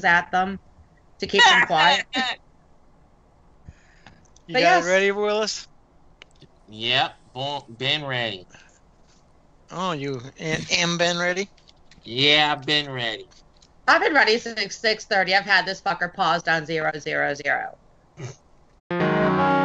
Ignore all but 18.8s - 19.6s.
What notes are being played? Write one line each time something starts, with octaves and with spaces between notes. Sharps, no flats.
F3
D#3 F#3 G#3
F#2
C#4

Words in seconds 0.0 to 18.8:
at them to keep them quiet. You But got yes. it ready, Willis? yep, born, been ready. Oh, you and, and Ben ready? Yeah, I've been ready. I've been ready since six thirty. I've had this fucker paused on zero zero zero.